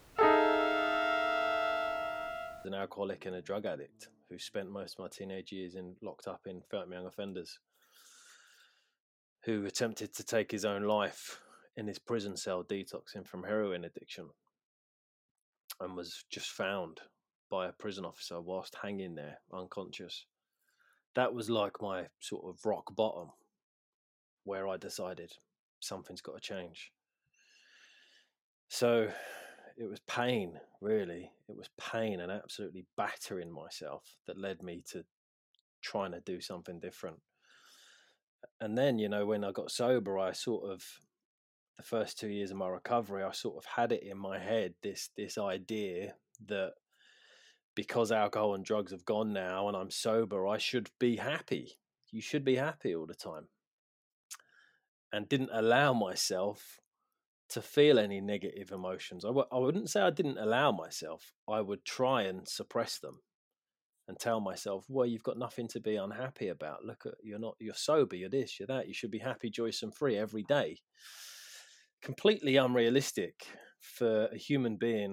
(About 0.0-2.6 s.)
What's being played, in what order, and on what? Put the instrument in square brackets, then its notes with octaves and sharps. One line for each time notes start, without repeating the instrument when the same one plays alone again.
[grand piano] D#4 G#4 A4 [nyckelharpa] E5 F5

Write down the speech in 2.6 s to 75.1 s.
an alcoholic and a drug addict who spent most of my teenage years in locked up in Feltham Young Offenders, who attempted to take his own life in his prison cell detoxing from heroin addiction, and was just found by a prison officer whilst hanging there unconscious. That was like my sort of rock bottom, where I decided something's got to change. So it was pain, really. It was pain and absolutely battering myself that led me to trying to do something different. And then, you know, when I got sober, I sort of the first two years of my recovery, I sort of had it in my head this this idea that because alcohol and drugs have gone now and I'm sober, I should be happy. You should be happy all the time. And didn't allow myself to feel any negative emotions. I w- I wouldn't say I didn't allow myself. I would try and suppress them and tell myself, well, you've got nothing to be unhappy about. Look at you're not you're sober, you're this, you're that. You should be happy, joyous, and free every day. Completely unrealistic for a human being